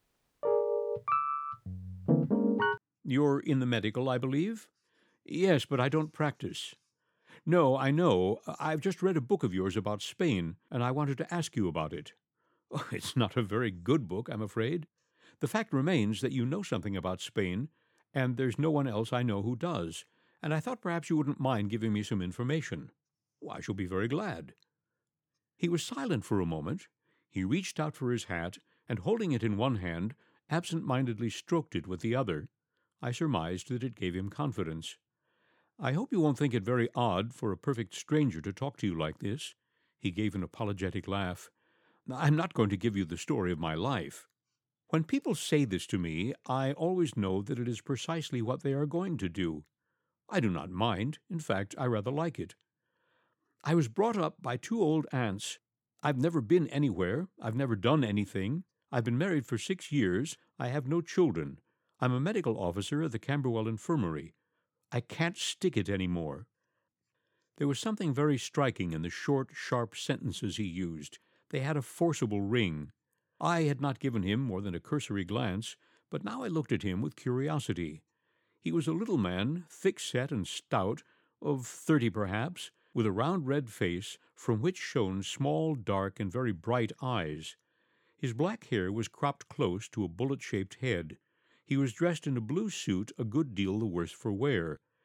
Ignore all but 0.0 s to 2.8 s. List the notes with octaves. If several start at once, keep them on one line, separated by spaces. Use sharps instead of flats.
G#4 A#4 D5
D6 E6
F#2
D3 E3 A#3 C4
G#3 A#3 C#4 D4 A#4
G#4 A#5 C#6 F#6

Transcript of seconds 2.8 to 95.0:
You're in the medical, I believe? Yes, but I don't practice. No, I know. I've just read a book of yours about Spain, and I wanted to ask you about it. Oh, it's not a very good book, I'm afraid. The fact remains that you know something about Spain, and there's no one else I know who does, and I thought perhaps you wouldn't mind giving me some information. Oh, I shall be very glad. He was silent for a moment. He reached out for his hat, and holding it in one hand, absent mindedly stroked it with the other. I surmised that it gave him confidence. I hope you won't think it very odd for a perfect stranger to talk to you like this. He gave an apologetic laugh. I'm not going to give you the story of my life. When people say this to me, I always know that it is precisely what they are going to do. I do not mind. In fact, I rather like it. I was brought up by two old aunts. I've never been anywhere. I've never done anything. I've been married for six years. I have no children. I'm a medical officer at the Camberwell Infirmary. I can't stick it any more. There was something very striking in the short, sharp sentences he used. They had a forcible ring. I had not given him more than a cursory glance, but now I looked at him with curiosity. He was a little man, thick set and stout, of thirty perhaps, with a round red face from which shone small, dark, and very bright eyes. His black hair was cropped close to a bullet shaped head. He was dressed in a blue suit a good deal the worse for wear.